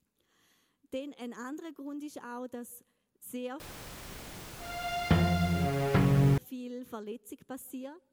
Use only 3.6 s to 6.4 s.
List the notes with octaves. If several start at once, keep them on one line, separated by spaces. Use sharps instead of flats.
F5
F2 E3 F3
C#3
F#1 B1 F#3